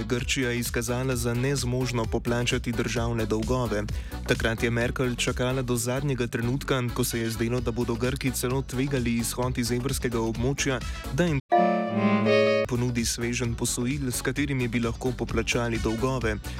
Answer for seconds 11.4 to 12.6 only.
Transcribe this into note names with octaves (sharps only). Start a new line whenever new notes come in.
F#3 A3 F4 D5 D#5 F5
A2 G3 G#3
G#4 C#5 D#5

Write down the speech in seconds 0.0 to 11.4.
Grčija izkazala za nezmožno poplačati državne dolgove. Takrat je Merkel čakala do zadnjega trenutka, ko se je zdelo, da bodo Grki celo tvegali izhod iz evrskega območja, da jim